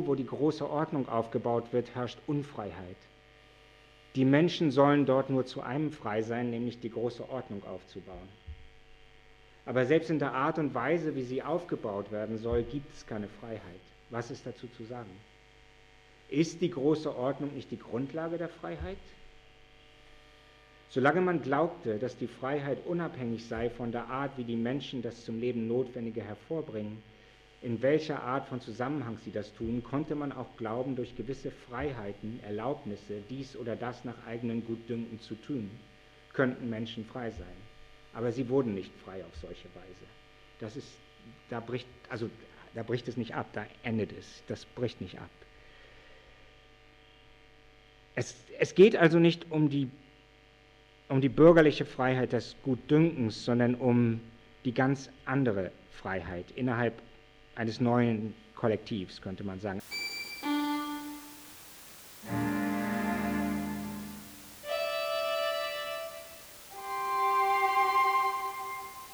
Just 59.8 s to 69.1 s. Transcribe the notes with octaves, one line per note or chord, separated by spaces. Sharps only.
D7
D4
D#2 A#2 G#3 D4 F4
D5 E5
G4 C6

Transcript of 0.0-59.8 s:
wo die große Ordnung aufgebaut wird, herrscht Unfreiheit. Die Menschen sollen dort nur zu einem frei sein, nämlich die große Ordnung aufzubauen. Aber selbst in der Art und Weise, wie sie aufgebaut werden soll, gibt es keine Freiheit. Was ist dazu zu sagen? Ist die große Ordnung nicht die Grundlage der Freiheit? Solange man glaubte, dass die Freiheit unabhängig sei von der Art, wie die Menschen das zum Leben Notwendige hervorbringen, in welcher Art von Zusammenhang sie das tun, konnte man auch glauben, durch gewisse Freiheiten, Erlaubnisse, dies oder das nach eigenen Gutdünken zu tun, könnten Menschen frei sein. Aber sie wurden nicht frei auf solche Weise. Das ist, da bricht, also da bricht es nicht ab, da endet es. Das bricht nicht ab. Es, es geht also nicht um die, um die bürgerliche Freiheit des Gutdünkens, sondern um die ganz andere Freiheit innerhalb eines neuen Kollektivs, könnte man sagen,